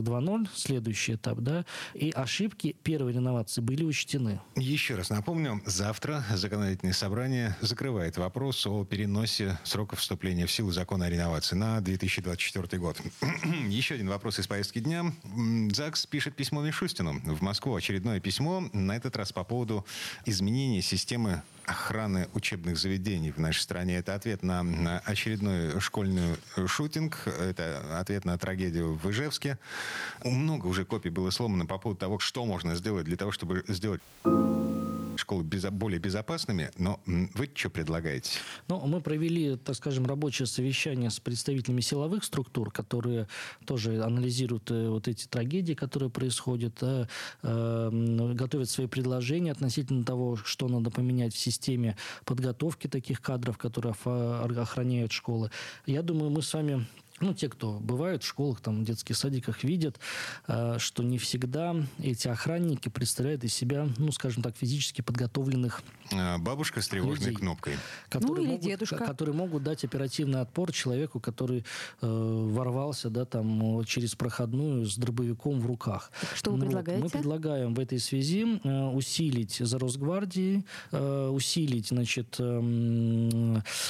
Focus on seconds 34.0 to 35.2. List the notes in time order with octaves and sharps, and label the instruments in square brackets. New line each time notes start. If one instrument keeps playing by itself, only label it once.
[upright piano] F#2 E3 A3 C4 E4 D#6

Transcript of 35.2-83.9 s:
школы безо- более безопасными. Но вы что предлагаете? Ну, мы провели, так скажем, рабочее совещание с представителями силовых структур, которые тоже анализируют э, вот эти трагедии, которые происходят, э, э, готовят свои предложения относительно того, что надо поменять в системе подготовки таких кадров, которые охраняют школы. Я думаю, мы с вами ну, те, кто бывают в школах, там, в детских садиках, видят, э, что не всегда эти охранники представляют из себя, ну, скажем так, физически подготовленных а, Бабушка с тревожной людей, кнопкой. Которые, ну, могут, дедушка. которые могут дать оперативный отпор человеку, который э, ворвался да, там, через проходную с дробовиком в руках. Что вы ну, предлагаете? Мы предлагаем в этой связи э, усилить за Росгвардией, э, усилить значит, э,